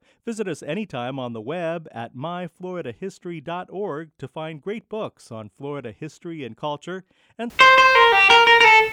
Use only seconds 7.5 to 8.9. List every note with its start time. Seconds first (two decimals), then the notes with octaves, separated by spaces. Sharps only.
7.60 C5
7.78 C5
7.95 A#4
8.12 G4
8.30 A#4
8.47 A#4
8.60 A#4
8.64 A4